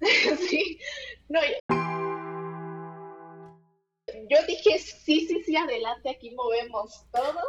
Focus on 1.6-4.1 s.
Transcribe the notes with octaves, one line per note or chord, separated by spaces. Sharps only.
E3 G4 C6 D7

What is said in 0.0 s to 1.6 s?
sí, no,